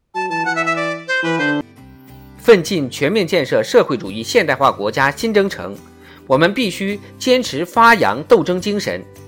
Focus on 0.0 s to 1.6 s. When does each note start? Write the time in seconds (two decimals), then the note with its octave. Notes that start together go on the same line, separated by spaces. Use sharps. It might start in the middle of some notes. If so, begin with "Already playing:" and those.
0.14 F#3 A5
0.30 E3 A5
0.45 E3 F#5
0.55 E5
0.66 E5
0.76 D5
1.08 C5
1.23 E3 B4
1.39 D3 C5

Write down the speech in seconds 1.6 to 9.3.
奋进全面建设社会主义现代化国家新征程，我们必须坚持发扬斗争精神，